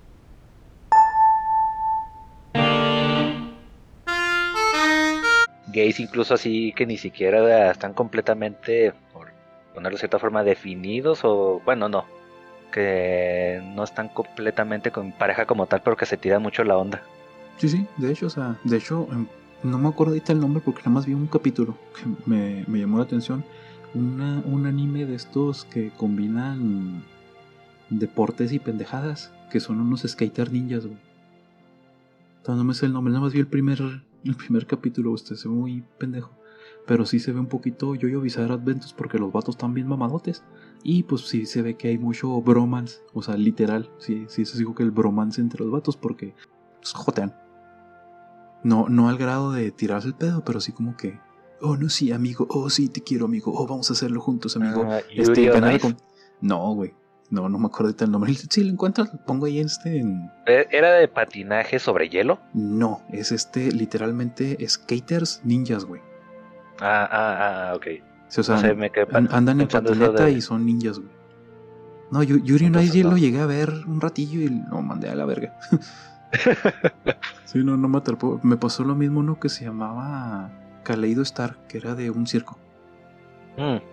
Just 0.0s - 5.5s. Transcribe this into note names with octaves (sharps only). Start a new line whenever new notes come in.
A5
D3 A#3 D4 G4
F4
A4
D#4
A#4